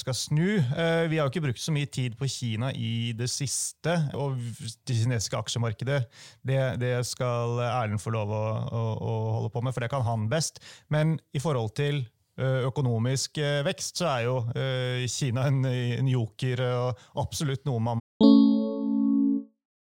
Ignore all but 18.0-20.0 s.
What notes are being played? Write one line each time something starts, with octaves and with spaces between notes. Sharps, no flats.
A3 C#4